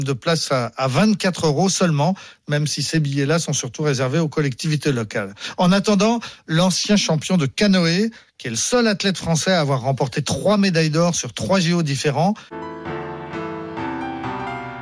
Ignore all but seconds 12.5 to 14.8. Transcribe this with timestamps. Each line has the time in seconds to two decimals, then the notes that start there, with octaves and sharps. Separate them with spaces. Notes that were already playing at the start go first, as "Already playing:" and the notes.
Already playing: F2 E3 A3 A5
12.62 B5
12.85 E2 D3 F3 A3
13.31 G2 E3 A3
13.77 E2 C3 E3 A5
14.01 G5
14.23 C2 B2 G3 A5
14.40 G5
14.47 F5